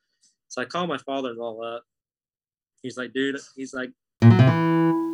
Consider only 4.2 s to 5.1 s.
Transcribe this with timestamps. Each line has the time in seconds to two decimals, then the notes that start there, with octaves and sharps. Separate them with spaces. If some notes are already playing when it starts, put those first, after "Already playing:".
4.22 A#2
4.30 F#3
4.39 C3
4.47 E3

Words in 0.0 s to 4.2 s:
So I call my father-in-law up. He's like, dude, he's like,